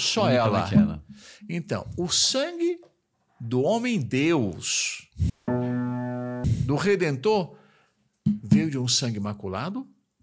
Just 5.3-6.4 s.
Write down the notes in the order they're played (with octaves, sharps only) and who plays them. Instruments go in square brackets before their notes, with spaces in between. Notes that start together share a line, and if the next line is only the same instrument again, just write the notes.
[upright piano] B2